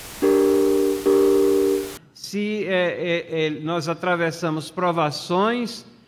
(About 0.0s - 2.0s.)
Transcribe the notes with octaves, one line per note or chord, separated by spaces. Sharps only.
D4 G4 A#4
D4 G4 A#4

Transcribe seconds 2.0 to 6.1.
Se é, é, nós atravessamos provações,